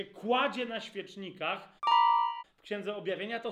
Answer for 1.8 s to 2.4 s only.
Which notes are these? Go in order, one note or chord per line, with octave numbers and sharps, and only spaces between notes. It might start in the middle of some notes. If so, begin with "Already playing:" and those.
A#5 B5 D6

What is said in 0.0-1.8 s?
kładzie na świecznikach